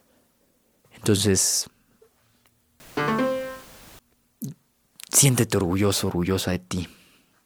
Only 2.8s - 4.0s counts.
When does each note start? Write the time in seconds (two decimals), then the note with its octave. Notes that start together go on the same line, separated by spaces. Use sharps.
2.97 D3
3.08 A3
3.19 C4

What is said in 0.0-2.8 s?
Entonces,